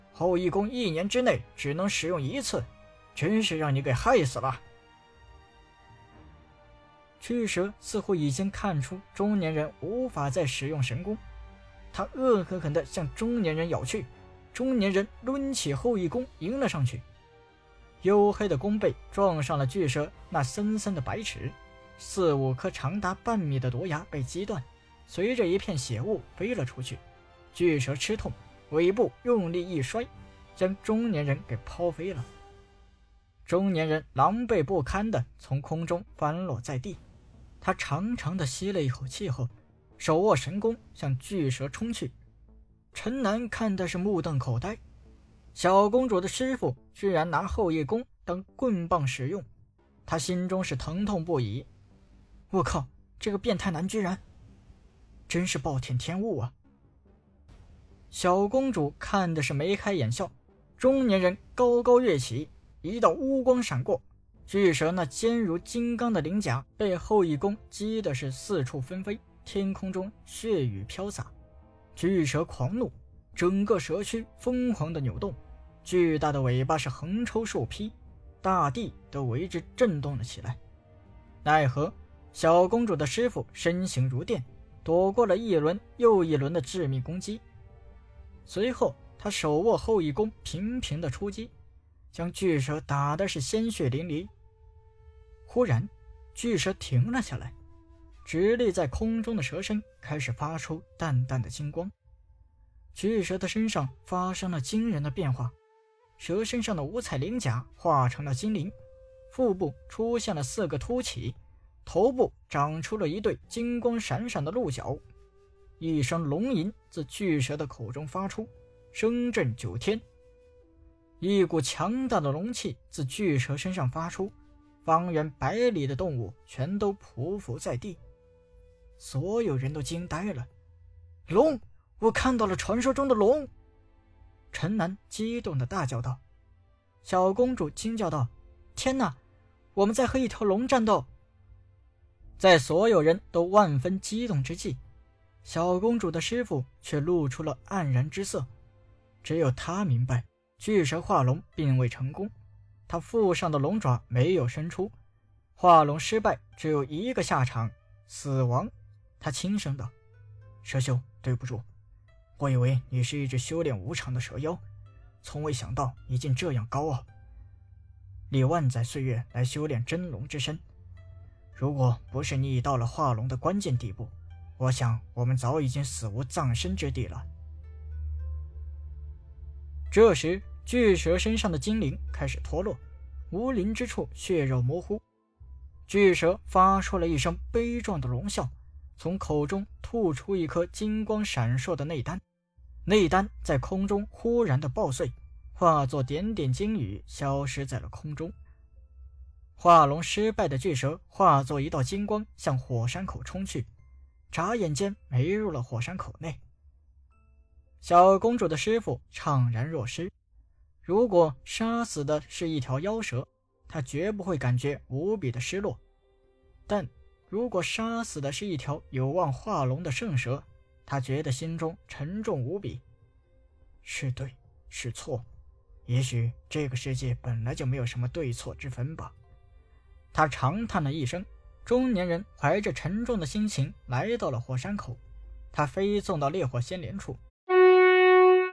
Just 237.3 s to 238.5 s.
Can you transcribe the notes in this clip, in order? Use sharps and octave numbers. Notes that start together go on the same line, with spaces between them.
F#4